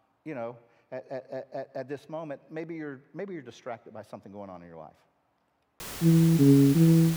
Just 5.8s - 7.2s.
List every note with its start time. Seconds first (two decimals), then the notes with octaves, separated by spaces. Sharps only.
6.02 E3
6.39 C#3
6.75 E3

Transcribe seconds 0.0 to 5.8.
you know, at, at, at, at this moment, maybe you're, maybe you're distracted by something going on in your life.